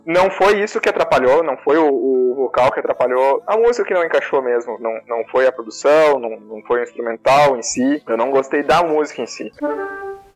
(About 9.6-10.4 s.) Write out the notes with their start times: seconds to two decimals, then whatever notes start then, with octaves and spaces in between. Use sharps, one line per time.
9.61 D4
9.68 A4
9.76 G4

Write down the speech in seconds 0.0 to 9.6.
Não foi isso que atrapalhou, não foi o, o vocal que atrapalhou. A música que não encaixou mesmo. Não, não foi a produção, não, não foi o instrumental em si. Eu não gostei da música em si.